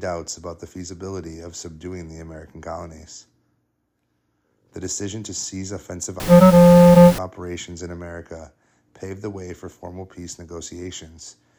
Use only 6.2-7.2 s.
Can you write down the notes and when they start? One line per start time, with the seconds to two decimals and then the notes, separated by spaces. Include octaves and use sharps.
6.29 F3
6.41 F#3
6.51 F3
6.96 F3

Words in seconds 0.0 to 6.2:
doubts about the feasibility of subduing the American colonies. The decision to cease offensive